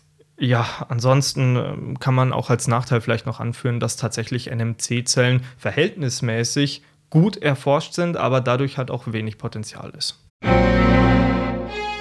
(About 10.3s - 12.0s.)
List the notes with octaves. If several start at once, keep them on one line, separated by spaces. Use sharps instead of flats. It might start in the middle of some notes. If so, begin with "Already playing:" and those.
A#1 A#2 F#3 C4
G#4